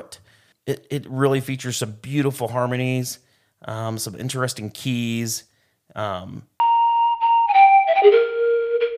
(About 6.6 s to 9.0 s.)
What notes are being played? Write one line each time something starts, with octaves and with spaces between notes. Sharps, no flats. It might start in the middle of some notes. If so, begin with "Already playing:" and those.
Already playing: A#5
A#5
G#5
G5
E5
G5
G#4
A#4
A#4